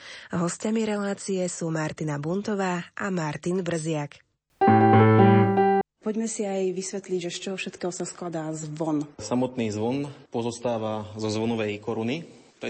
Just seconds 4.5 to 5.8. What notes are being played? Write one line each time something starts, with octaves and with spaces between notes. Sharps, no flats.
G4
A2
G4
A2
A4
G3 G4
G3
G4